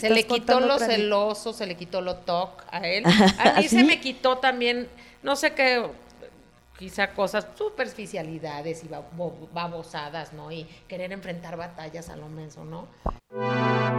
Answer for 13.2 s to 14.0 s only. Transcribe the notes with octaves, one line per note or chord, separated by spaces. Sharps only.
B2 A3 G4 B4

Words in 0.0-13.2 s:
Se le quitó lo celoso, se le quitó lo toc a él. A mí se me quitó también, no sé qué, quizá cosas, superficialidades y babosadas, ¿no? Y querer enfrentar batallas a lo menso, ¿no?